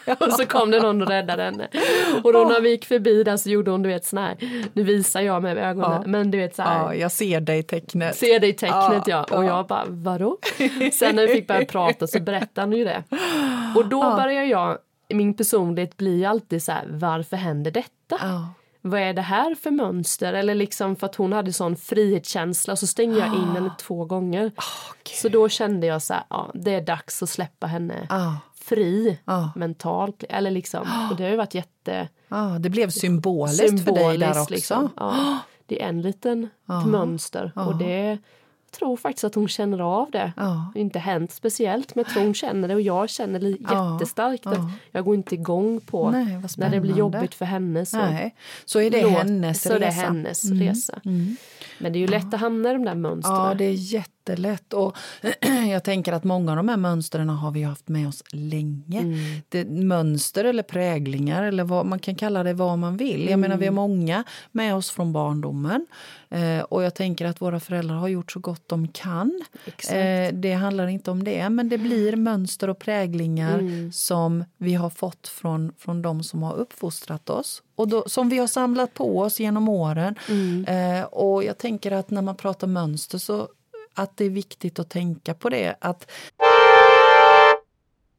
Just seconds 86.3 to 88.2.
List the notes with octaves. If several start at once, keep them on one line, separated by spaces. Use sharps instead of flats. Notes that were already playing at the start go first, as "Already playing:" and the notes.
A4 A#4 C5 D5 G5 A5